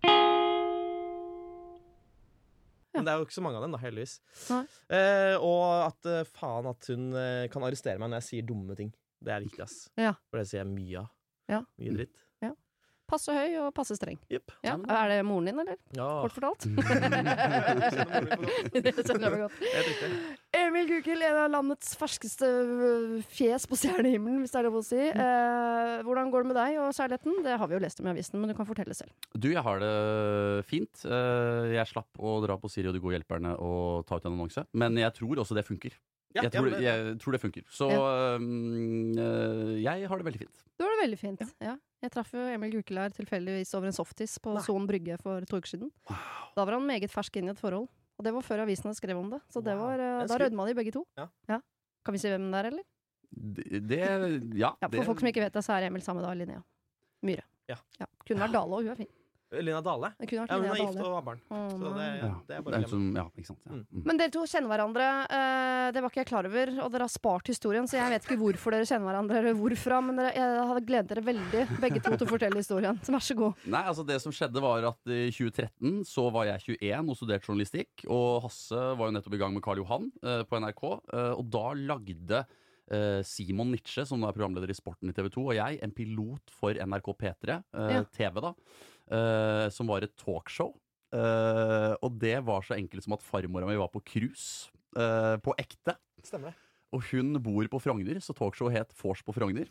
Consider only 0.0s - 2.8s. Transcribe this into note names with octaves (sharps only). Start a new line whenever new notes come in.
F4 G#4